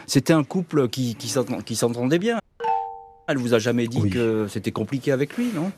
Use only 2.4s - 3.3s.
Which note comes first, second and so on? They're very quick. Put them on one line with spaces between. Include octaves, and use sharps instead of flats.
A#4 A5 G5